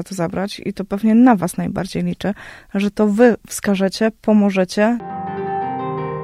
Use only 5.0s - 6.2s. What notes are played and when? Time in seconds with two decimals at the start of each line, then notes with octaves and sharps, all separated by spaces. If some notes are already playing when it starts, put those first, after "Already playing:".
Already playing: F2 D3 F4 G4
5.09 G2
5.27 D3 A4
5.37 G4
5.44 G2 A4
5.61 C3 A#4
5.79 D#3 C5
5.97 D2 A#4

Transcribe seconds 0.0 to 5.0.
to zabrać i to pewnie na was najbardziej liczę, że to wy wskażecie, pomożecie,